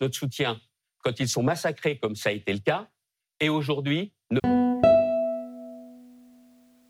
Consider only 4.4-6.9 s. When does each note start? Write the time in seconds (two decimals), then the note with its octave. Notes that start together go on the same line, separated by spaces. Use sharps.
4.44 B3
4.84 E5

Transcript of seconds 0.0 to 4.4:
notre soutien quand ils sont massacrés comme ça a été le cas, et aujourd'hui ne